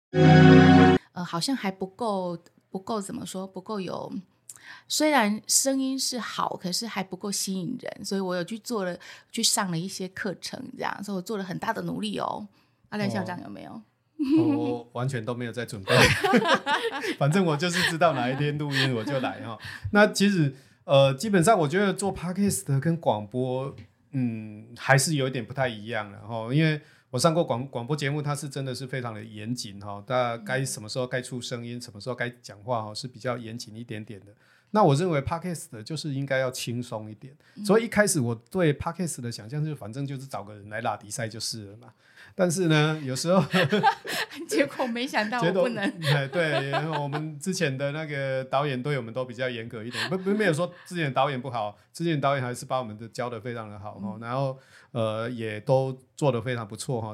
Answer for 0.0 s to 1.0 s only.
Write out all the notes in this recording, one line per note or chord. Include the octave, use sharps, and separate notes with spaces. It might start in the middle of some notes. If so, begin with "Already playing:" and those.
F#2 D#3 C4 F#4 F#5 G#6